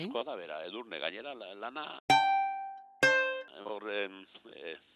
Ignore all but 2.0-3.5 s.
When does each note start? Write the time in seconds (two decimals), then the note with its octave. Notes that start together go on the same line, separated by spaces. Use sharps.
2.10 G5
3.03 C5